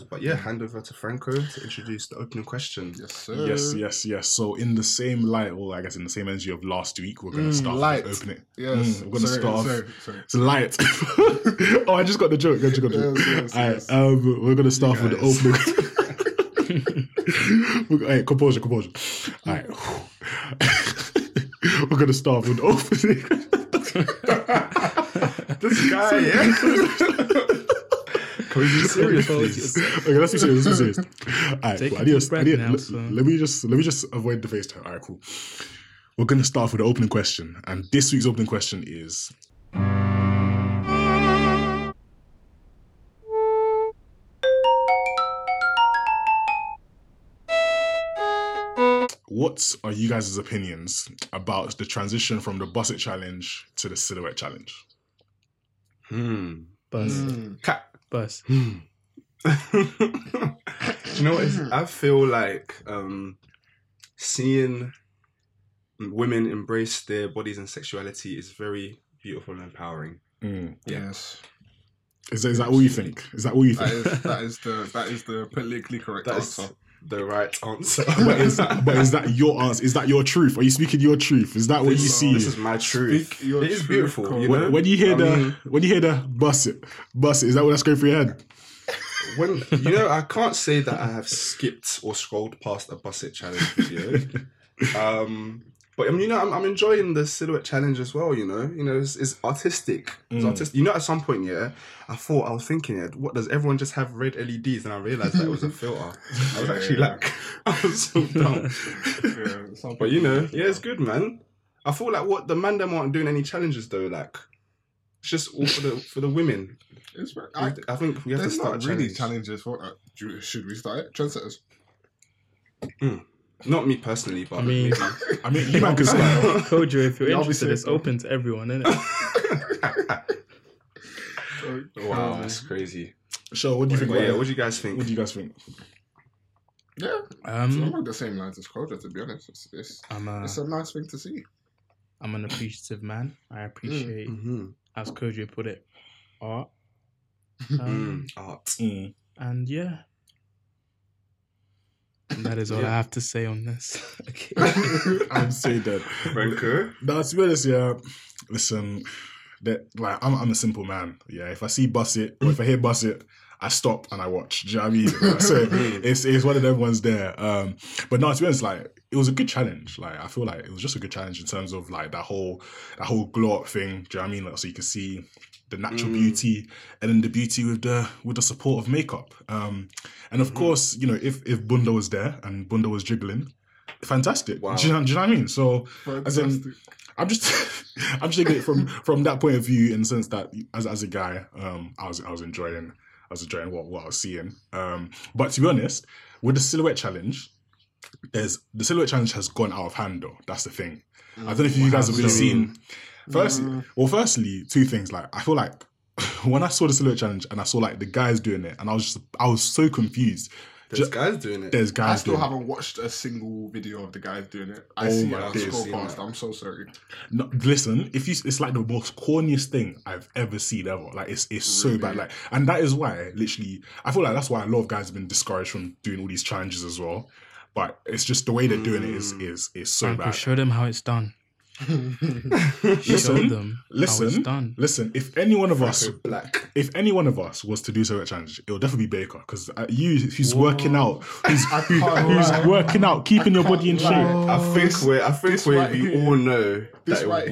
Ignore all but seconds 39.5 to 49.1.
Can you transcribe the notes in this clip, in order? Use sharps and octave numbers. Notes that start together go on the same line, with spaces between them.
G2 B2
D2 G4
A4
C5
A#5
F#5
D7
E6
F#5
F6
A#5
G#6
A5
A5
G#5
E5
G#4
B3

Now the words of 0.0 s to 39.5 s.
But yeah, hand over to Franco to introduce the opening question. Yes, sir. Yes, yes, yes. So in the same light, or I guess in the same energy of last week, we're going to Mm, start light. with opening. Yes. Mm, we're gonna sorry, start off- Sorry, sorry. It's light. oh, I just got the joke. I just got the joke. Yes, yes, Alright, yes. um, we're gonna start with the opening. We're- hey, composure, composure. All right, we're gonna start with the opening. This guy, yeah. Can we be serious, please? okay, let's be serious. Let's be serious. All right, Take cool. a Adios, deep breath now, Let- so- Let me just let me just avoid the FaceTime. All right, cool. We're gonna start with the opening question, and this week's opening question is: